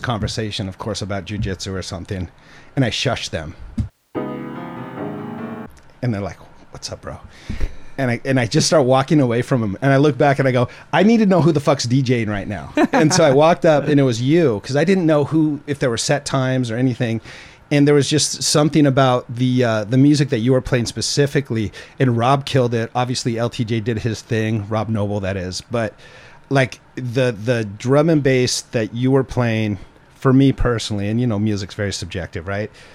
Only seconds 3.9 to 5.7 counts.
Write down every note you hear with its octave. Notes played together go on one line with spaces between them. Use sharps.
C#2 B2 G#3 B3 D#4
E3
F3
C3
A#1 G#2 D#3 G#3
A#2
A2